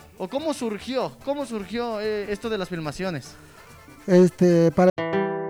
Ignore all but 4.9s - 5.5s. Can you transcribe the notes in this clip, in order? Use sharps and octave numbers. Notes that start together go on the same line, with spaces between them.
E3
G3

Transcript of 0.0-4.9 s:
o cómo surgió? ¿Cómo surgió eh, esto de las filmaciones? Este, para